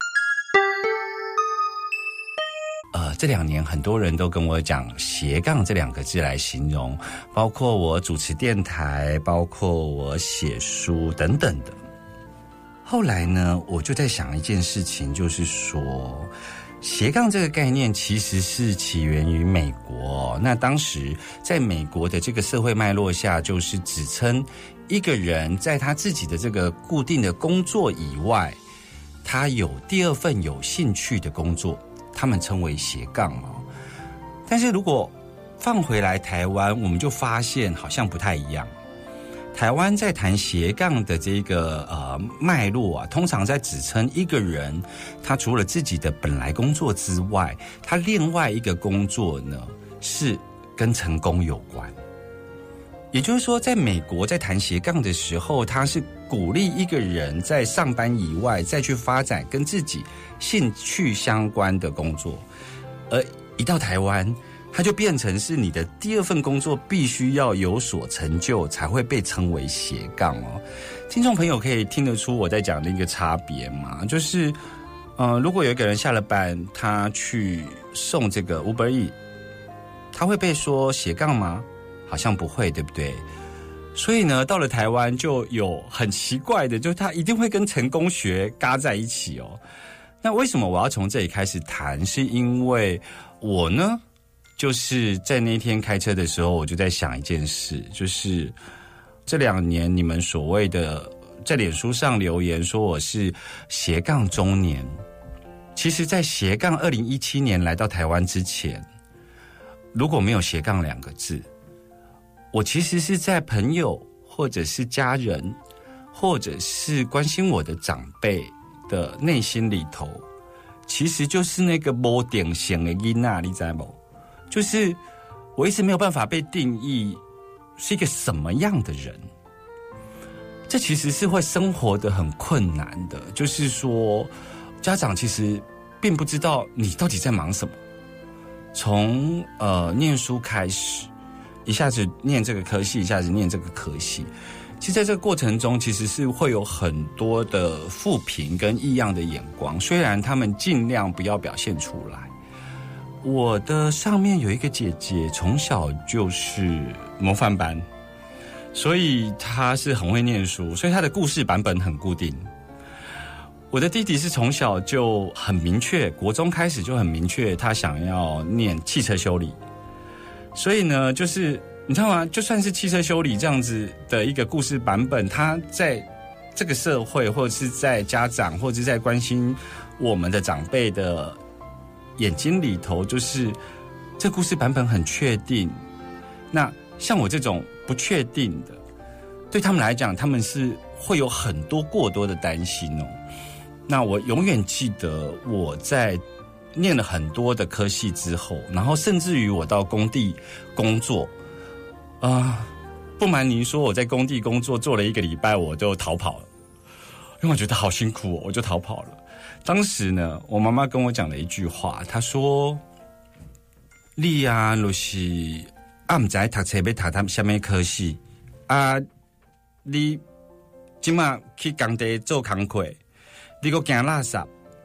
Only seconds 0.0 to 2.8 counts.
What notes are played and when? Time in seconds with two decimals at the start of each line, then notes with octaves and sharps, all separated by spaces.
0.01 F6
0.15 G#6
0.54 G4
0.84 A4
1.38 D#6
1.92 E7
2.38 D#5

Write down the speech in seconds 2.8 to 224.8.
呃，这两年很多人都跟我讲“斜杠”这两个字来形容，包括我主持电台，包括我写书等等的。后来呢，我就在想一件事情，就是说。斜杠这个概念其实是起源于美国。那当时在美国的这个社会脉络下，就是指称一个人在他自己的这个固定的工作以外，他有第二份有兴趣的工作，他们称为斜杠哦。但是如果放回来台湾，我们就发现好像不太一样。台湾在谈斜杠的这个呃脉络啊，通常在指称一个人，他除了自己的本来工作之外，他另外一个工作呢是跟成功有关。也就是说，在美国在谈斜杠的时候，他是鼓励一个人在上班以外再去发展跟自己兴趣相关的工作，而一到台湾。它就变成是你的第二份工作必须要有所成就，才会被称为斜杠哦。听众朋友可以听得出我在讲的一个差别吗？就是，呃，如果有一个人下了班，他去送这个 Uber E，他会被说斜杠吗？好像不会，对不对？所以呢，到了台湾就有很奇怪的，就是他一定会跟成功学嘎在一起哦。那为什么我要从这里开始谈？是因为我呢？就是在那天开车的时候，我就在想一件事，就是这两年你们所谓的在脸书上留言说我是斜杠中年，其实，在斜杠二零一七年来到台湾之前，如果没有斜杠两个字，我其实是在朋友或者是家人，或者是关心我的长辈的内心里头，其实就是那个不典型的伊娜，你知不？就是我一直没有办法被定义是一个什么样的人，这其实是会生活的很困难的。就是说，家长其实并不知道你到底在忙什么。从呃念书开始，一下子念这个科系，一下子念这个科系，其实在这个过程中，其实是会有很多的负评跟异样的眼光。虽然他们尽量不要表现出来。我的上面有一个姐姐，从小就是模范班，所以她是很会念书，所以她的故事版本很固定。我的弟弟是从小就很明确，国中开始就很明确，他想要念汽车修理。所以呢，就是你知道吗？就算是汽车修理这样子的一个故事版本，他在这个社会，或者是在家长，或者是在关心我们的长辈的。眼睛里头就是这故事版本很确定，那像我这种不确定的，对他们来讲，他们是会有很多过多的担心哦。那我永远记得我在念了很多的科系之后，然后甚至于我到工地工作啊，不瞒您说，我在工地工作做了一个礼拜，我就逃跑了，因为我觉得好辛苦，我就逃跑了。当时呢，我妈妈跟我讲了一句话，她说：“你啊，若是啊，唔知读册要读他下面科系啊，你今嘛去工地做工课，你个惊垃圾